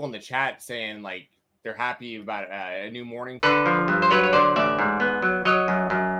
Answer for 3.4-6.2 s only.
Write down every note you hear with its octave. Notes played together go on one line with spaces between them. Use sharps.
D3 A4 B4
F3
G2
C5
F#3 B4 C#5
C#5
D3 C5 D5
A1 D5 E5
G#2
B3
F#3
F#3 C#5 D#5
F#2
F#2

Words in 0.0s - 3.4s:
in the chat saying like they're happy about uh, a new morning